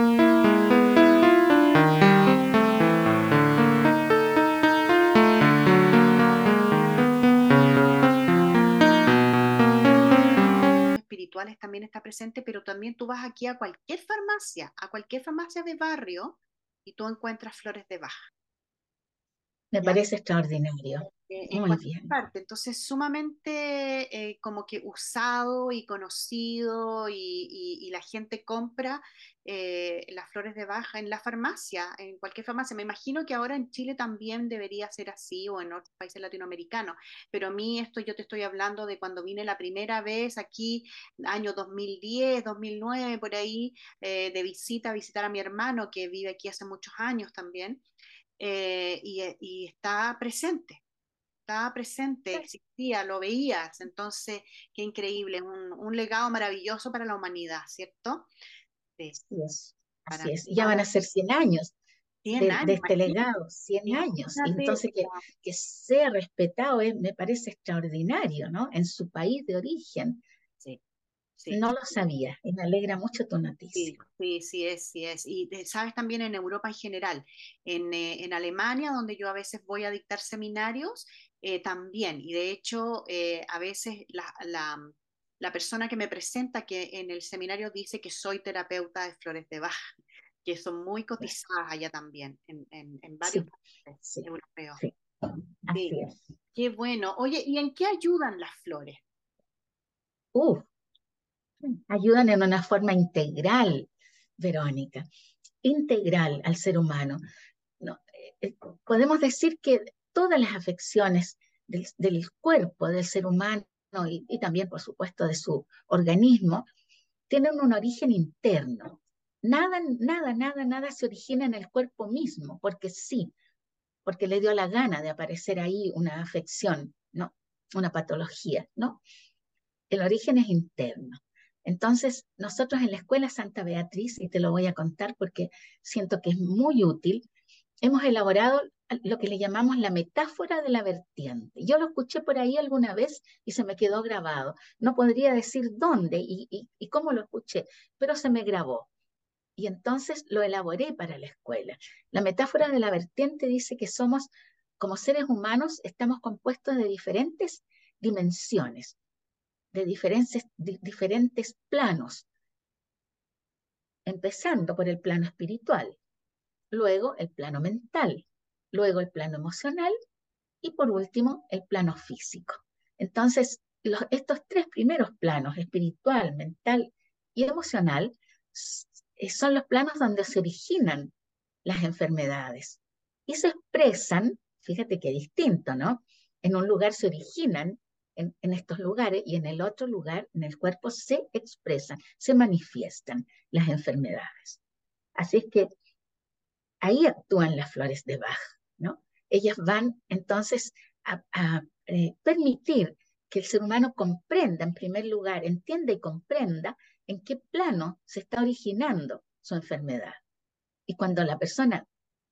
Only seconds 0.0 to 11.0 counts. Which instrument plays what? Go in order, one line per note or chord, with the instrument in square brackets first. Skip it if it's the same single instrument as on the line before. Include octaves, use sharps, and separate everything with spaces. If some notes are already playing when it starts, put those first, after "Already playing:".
Already playing: [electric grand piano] A#3
E4
G#3
B3
E4
F4
D4
D#3
G3
C4
A3
E3
A2
D3
A#3
D#4
A4
D#4
D#4
F4
A3
D3
F#3
A#3
A#3
G#3
D#3
B3
B3
C#3
C#3
C4
F3
A#3
D#4
B2
B2
A#3
C#4
C4
G3
C#4